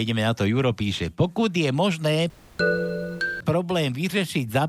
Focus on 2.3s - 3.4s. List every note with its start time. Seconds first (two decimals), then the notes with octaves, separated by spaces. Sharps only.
2.59 F3 A4 B4 D5 F#6
3.21 G6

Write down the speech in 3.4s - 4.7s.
problém vyřešiť za